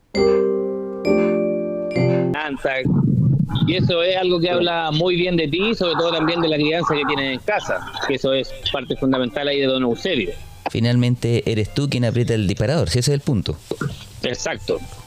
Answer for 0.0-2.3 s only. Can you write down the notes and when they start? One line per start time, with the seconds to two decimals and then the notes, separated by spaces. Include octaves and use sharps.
0.14 G3 C4 G4 A#4 C5
1.04 F3 A3 D4 G4 D5
1.91 D5
1.95 C3 F3 C4 C5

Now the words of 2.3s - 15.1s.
ANTAC. Y eso es algo que habla muy bien de ti, sobre todo también de la crianza que tienes en casa, que eso es parte fundamental ahí de Don Eusebio. Finalmente eres tú quien aprieta el disparador, si ese es el punto. Exacto.